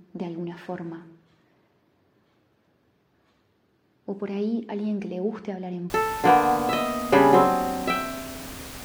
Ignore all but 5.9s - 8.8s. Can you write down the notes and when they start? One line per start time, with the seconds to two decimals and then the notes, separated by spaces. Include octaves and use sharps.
5.94 A4
6.24 D3 A#3 B3
6.69 D#5 E5
7.12 C#3 G3 D4 G#4
7.33 F#3 C4
7.87 E5 G5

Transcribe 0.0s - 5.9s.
de alguna forma, o por ahí alguien que le guste hablar en